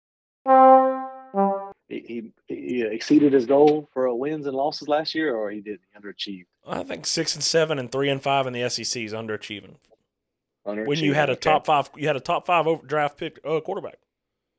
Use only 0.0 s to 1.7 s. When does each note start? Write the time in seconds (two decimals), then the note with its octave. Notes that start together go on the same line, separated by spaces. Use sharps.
0.47 C4
1.35 G3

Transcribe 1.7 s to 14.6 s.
he he, exceeded his goal for wins and losses last year, or he did he underachieved. I think six and seven and three and five in the SEC is underachieving. When you had a okay. top five, you had a top five over draft pick uh, quarterback.